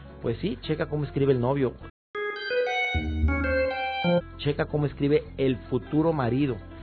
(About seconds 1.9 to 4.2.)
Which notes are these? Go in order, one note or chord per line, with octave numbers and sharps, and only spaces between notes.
G#4
G6
B4
F#5
D#2
C#4
C5
G5
F3